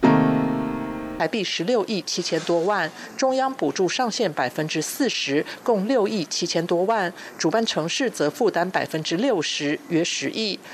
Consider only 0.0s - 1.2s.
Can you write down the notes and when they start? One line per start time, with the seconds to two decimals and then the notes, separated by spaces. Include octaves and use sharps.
0.03 C3 D#3 A3 A#3 A#5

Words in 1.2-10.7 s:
台币十六亿七千多万，中央补助上限百分之四十，共六亿七千多万。主办城市则负担百分之六十，约十亿。